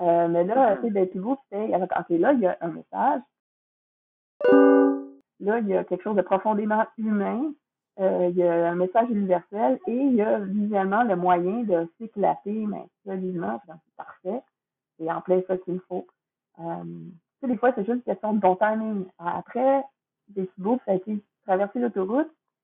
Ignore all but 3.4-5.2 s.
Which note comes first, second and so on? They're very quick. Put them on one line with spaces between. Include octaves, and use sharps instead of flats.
D5 B4 G4 C#4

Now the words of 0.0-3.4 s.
Euh, mais là, tu sais, ben, Thibaut, c'était, ok, là, il y a un message.